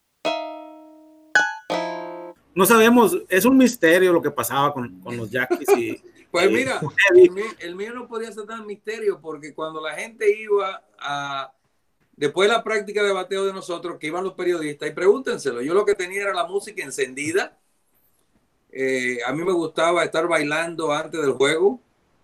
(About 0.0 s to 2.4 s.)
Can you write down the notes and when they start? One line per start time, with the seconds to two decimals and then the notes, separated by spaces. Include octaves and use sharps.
0.25 D#4 E5 F5
1.35 G#5 A5 F#6 G#6
1.70 F3 D#4 E4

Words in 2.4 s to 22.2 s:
no sabemos, es un misterio lo que pasaba con, con los Yaquis y Pues mira, Eddie. el mío, el mío no podía ser tan misterio porque cuando la gente iba a, después de la práctica de bateo de nosotros, que iban los periodistas, y pregúntenselo, yo lo que tenía era la música encendida. Eh, a mí me gustaba estar bailando antes del juego.